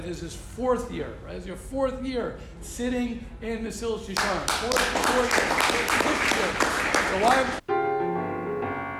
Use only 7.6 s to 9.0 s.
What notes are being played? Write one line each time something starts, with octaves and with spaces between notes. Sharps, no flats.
C#3 F4 G4
C#3
F3
G1
F3
C#3
F#1